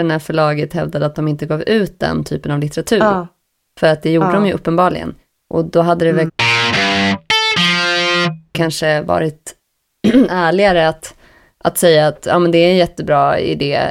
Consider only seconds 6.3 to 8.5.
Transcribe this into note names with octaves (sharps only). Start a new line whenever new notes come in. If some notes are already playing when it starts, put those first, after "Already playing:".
A#2
D2 G2
A4
F3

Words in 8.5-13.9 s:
kanske varit ärligare att, att säga att ja, men det är en jättebra idé,